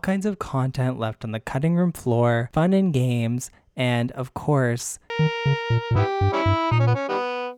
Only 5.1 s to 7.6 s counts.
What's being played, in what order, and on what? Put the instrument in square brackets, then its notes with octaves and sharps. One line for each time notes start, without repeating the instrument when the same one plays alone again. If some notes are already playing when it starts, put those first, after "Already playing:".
Already playing: [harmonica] A#4
[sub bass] D#3
C#3
A#2
A#2
[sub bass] G#2 [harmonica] B3 E4 G4
[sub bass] G2
[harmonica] G3 C#4 E4
[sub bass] G2
[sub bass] A#2 [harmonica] D#4
[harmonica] C#4
B3
C#4
D#3 G3 B3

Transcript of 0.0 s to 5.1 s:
kinds of content left on the cutting room floor, fun and games, and of course,